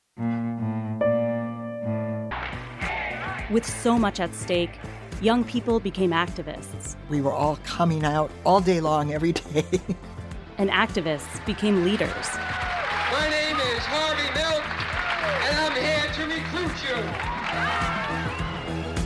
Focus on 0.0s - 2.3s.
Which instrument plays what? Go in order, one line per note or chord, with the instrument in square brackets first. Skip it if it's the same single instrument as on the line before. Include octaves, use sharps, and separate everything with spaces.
[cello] A#2
A2
[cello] A#2 [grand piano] D5
[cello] A2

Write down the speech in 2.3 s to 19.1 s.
rights. With so much at stake, young people became activists. We were all coming out all day long, every day. and activists became leaders. My name is Harvey Milk, and I'm here to recruit you.